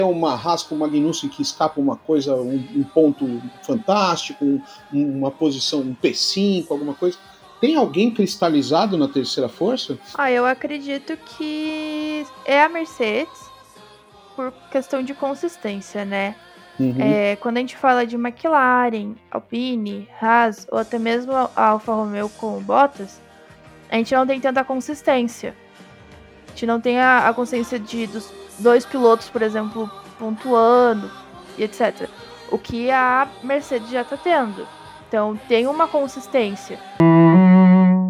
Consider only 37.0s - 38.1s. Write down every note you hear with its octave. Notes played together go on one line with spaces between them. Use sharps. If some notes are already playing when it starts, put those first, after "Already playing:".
Already playing: E3
F#3